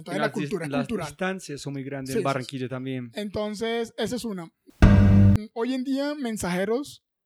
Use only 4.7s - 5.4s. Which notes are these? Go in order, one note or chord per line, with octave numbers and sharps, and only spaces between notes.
G2